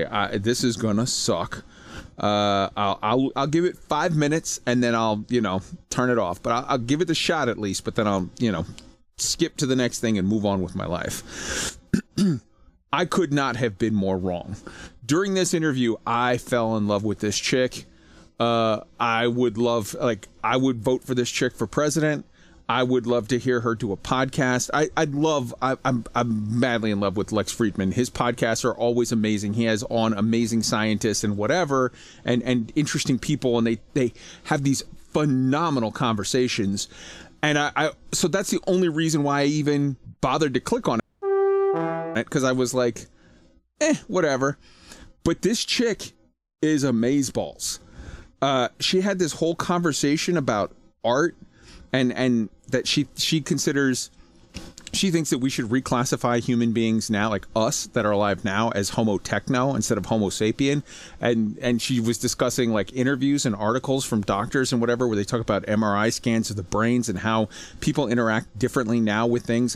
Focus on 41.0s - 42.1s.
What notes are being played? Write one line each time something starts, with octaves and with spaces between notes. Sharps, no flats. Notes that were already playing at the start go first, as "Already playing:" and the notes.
G4
E3